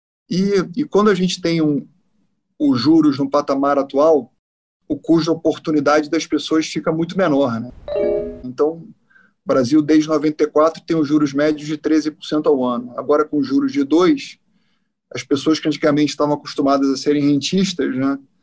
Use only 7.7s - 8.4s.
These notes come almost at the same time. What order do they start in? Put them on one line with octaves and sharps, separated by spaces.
D5 D#5 G#4 F4 B3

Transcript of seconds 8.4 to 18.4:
Então, o Brasil, desde 94, tem os juros médios de 13% ao ano. Agora, com juros de 2%, as pessoas que antigamente estavam acostumadas a serem rentistas, né,